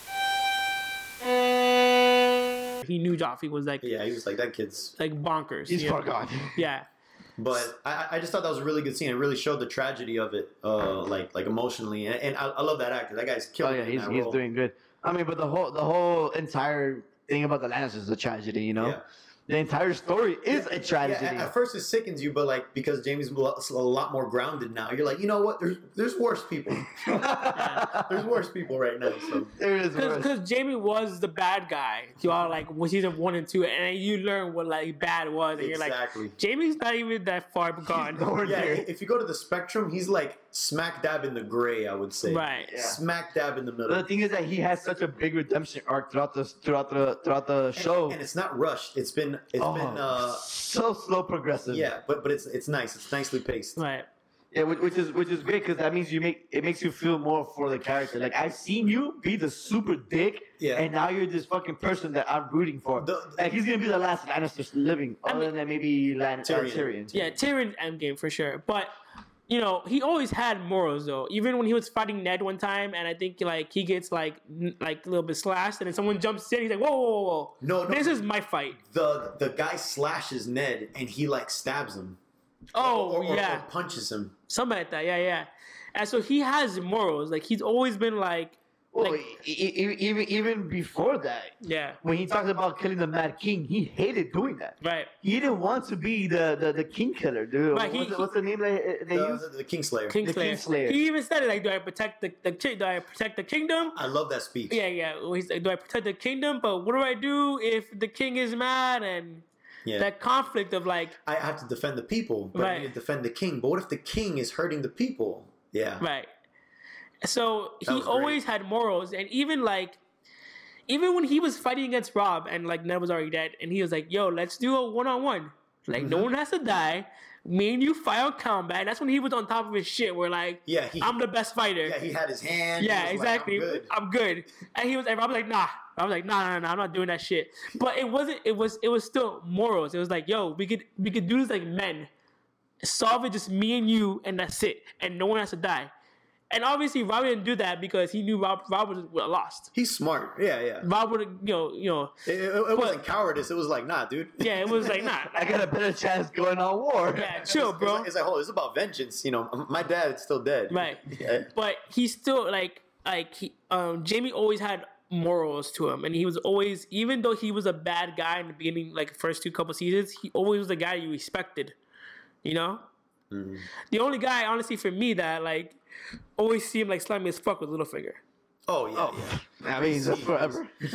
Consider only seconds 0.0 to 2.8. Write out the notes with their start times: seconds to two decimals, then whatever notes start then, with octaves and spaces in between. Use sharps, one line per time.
0.10 G5
1.23 B3